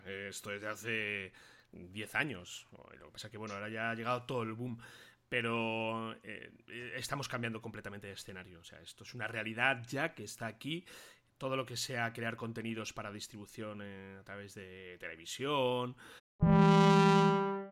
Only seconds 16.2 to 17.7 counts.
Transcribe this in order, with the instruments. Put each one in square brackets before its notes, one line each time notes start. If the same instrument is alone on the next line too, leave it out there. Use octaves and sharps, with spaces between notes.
[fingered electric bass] E3 G#3 [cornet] G3